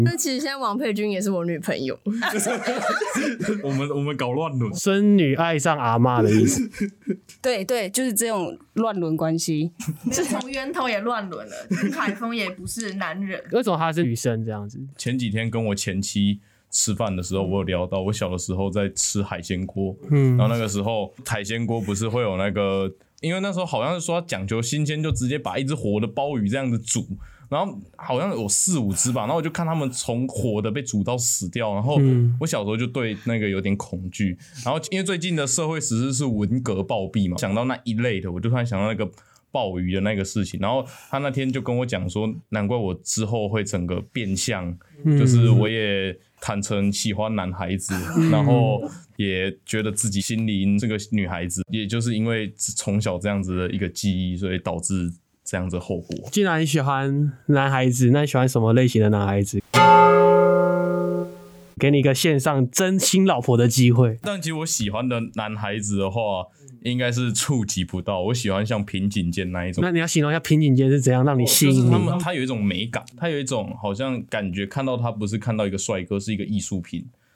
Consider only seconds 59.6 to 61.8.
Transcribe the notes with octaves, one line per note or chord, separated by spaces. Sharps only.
F3 G#4 C#5 A5